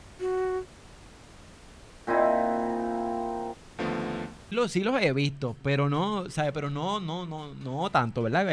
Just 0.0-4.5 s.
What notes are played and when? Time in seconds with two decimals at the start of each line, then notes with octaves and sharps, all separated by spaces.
0.20 F#4
2.07 A#2 C4 D#4 E4
3.78 D#2 D3 F3 A3 B3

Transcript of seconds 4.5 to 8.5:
los sí los he visto, pero no, ¿sabes? Pero no, no, no, no tanto, ¿verdad?